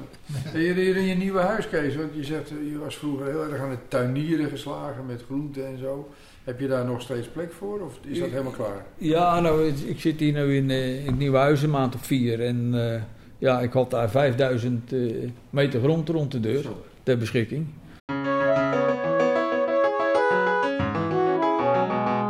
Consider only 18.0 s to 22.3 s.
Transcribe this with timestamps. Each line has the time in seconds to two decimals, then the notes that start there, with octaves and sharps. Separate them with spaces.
18.09 C#3
18.24 C#4 C#5
18.40 C#3
18.48 E5
18.56 C#3
18.72 B3 C#5
18.88 B3
18.96 C#5
19.04 E3
19.20 B3
19.35 E4
19.52 B3
19.68 E4 C#5
19.84 G#4
19.91 C#5
19.99 E4
20.15 G#4 B4
20.31 F#3
20.46 G#4
20.63 C#4
20.79 G#2
20.95 E3
21.11 E3 F#4
21.26 C#4
21.35 E4
21.42 G#4
21.59 B2 C#4
21.74 F#3
21.82 G#3
21.90 B2
22.06 B2